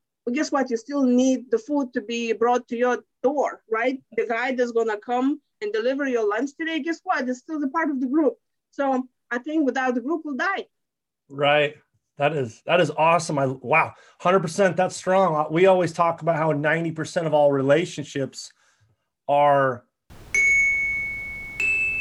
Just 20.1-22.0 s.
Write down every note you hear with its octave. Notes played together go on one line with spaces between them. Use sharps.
C#7
E7